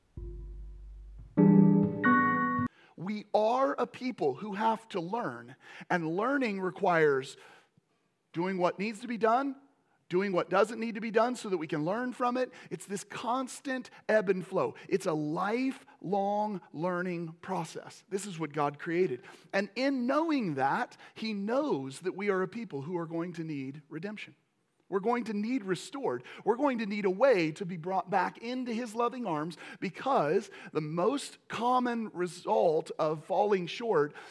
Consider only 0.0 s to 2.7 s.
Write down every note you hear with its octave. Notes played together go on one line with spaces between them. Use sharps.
G1
E3 G3 D4 G#4
B3 C#6 F#6 A#6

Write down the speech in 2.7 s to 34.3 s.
We are a people who have to learn, and learning requires doing what needs to be done doing what doesn't need to be done so that we can learn from it. It's this constant ebb and flow. It's a lifelong learning process. This is what God created. And in knowing that, He knows that we are a people who are going to need redemption. We're going to need restored. We're going to need a way to be brought back into his loving arms because the most common result of falling short